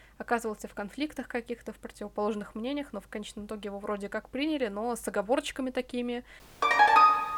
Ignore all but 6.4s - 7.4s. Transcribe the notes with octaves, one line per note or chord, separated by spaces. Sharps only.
D6
A#5
G#5
A5
D#6